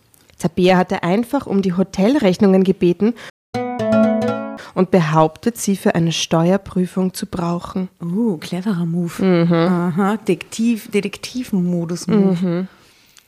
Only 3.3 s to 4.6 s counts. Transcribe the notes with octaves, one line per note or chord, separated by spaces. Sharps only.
B3
A3
C#4
B3
B3
C#4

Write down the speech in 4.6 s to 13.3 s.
und behauptet, sie für eine Steuerprüfung zu brauchen. Uh, cleverer Move. Aha, Detektiv, Detektivmodus-Move.